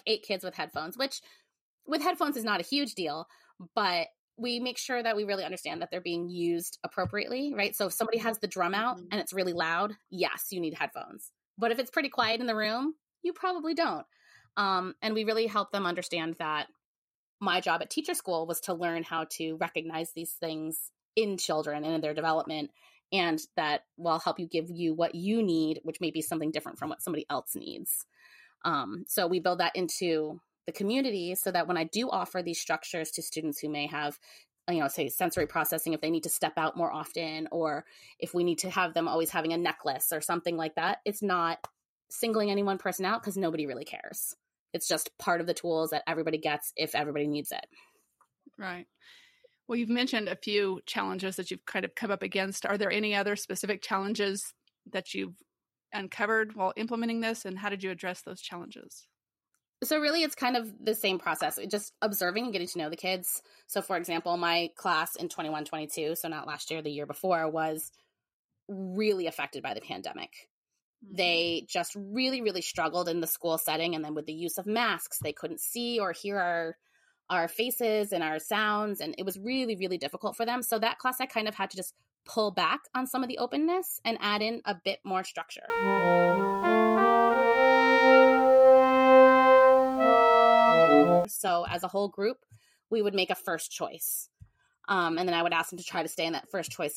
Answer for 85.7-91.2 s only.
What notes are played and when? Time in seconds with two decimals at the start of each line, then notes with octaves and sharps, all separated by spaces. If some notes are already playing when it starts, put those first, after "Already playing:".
Already playing: A#4
85.79 G3
85.95 F3
86.30 G3
86.62 A3 F4
86.96 A#3 G4
87.30 C4 A#4
87.41 A#3
87.52 C4
87.98 C4
88.65 C5
89.99 A#3 E5
90.67 E3
90.84 D3
91.00 F3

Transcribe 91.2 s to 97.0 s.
So as a whole group, we would make a first choice. Um, and then I would ask them to try to stay in that first choice